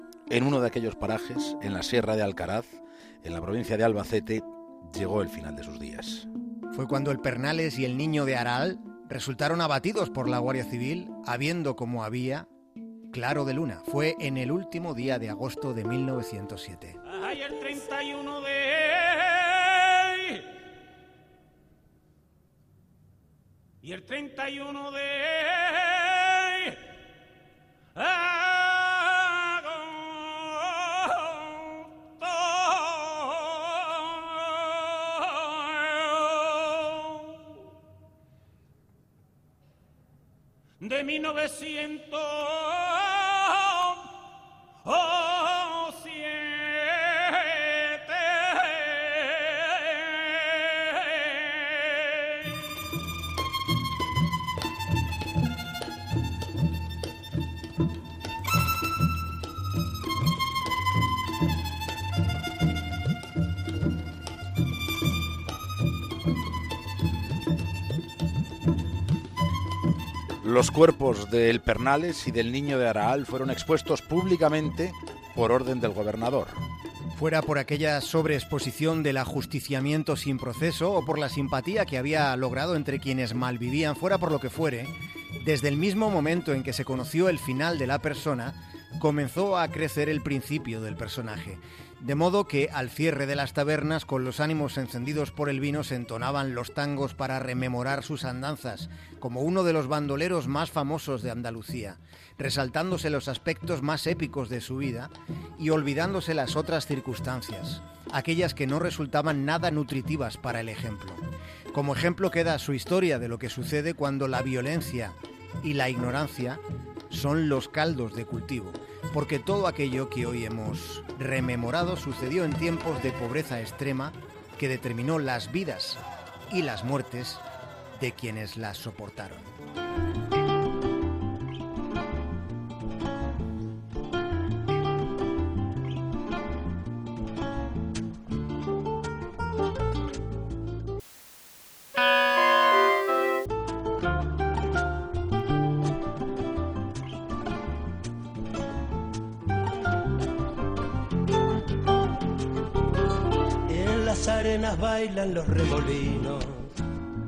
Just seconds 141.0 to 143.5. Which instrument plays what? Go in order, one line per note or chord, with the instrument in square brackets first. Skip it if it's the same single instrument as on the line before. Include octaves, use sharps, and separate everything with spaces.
[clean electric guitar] B3 [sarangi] C#5
[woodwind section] F4 D#5 C6
[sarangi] G4
[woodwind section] C4 F4 E5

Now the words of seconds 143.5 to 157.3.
Bailan los remolinos.